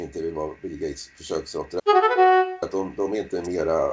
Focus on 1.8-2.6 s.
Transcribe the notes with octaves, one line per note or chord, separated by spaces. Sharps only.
G#4
F#4
A4
B4
F#4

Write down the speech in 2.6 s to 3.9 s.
att de, de är inte mera